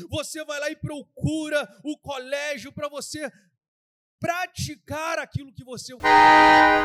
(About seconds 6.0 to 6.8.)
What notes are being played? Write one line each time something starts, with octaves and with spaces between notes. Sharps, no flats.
D#4 G#4 B4 G5 A#5 C6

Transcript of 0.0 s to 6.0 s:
você vai lá e procura o colégio para você praticar aquilo que você